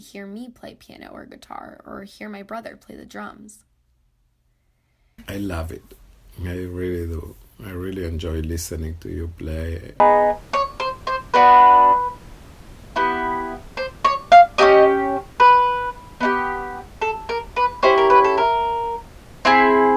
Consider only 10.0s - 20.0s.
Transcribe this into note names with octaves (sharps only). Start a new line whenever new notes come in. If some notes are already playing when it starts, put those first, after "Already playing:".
Already playing: B3 D#4 G#4
C#5
C5
C5
B3 D4 F#4 B4
B3 E4 G4
C5
C#5
F5
C#4 E4 G4 D#5
B4
B3 D#4 G4
A4
A#4
B4
C#4 E4 G4 C5
A#4
B4
A4
A#4
C4 E4 G#4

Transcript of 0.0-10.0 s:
hear me play piano or guitar or hear my brother play the drums. I love it. I really do. I really enjoy listening to you play